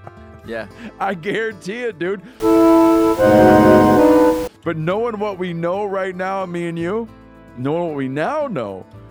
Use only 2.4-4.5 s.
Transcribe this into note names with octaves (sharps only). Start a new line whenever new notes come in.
E4 A4
D2 G#2 B2 D#4 C5 F#5
D4 D#4 B4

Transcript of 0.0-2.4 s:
Yeah. I guarantee it, dude.